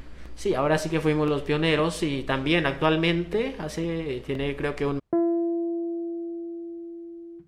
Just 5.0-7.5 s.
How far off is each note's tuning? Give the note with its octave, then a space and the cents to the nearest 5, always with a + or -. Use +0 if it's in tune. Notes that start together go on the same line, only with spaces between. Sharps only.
E4 +45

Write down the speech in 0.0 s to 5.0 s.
Sí, ahora sí que fuimos los pioneros y también actualmente, hace, tiene creo que un